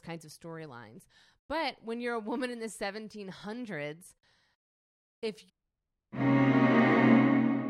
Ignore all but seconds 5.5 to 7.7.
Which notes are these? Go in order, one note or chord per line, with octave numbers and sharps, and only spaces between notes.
C3 G#3 A#3 C#4 D#4 F#4